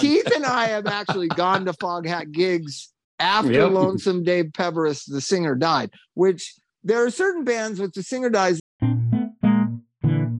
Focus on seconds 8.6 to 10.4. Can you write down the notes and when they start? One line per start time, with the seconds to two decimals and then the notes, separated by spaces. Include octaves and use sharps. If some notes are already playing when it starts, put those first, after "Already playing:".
8.82 A#2 C4 D4
9.12 A3 B3
9.43 A#2 G#3 A#3
10.04 A#2 D3 E3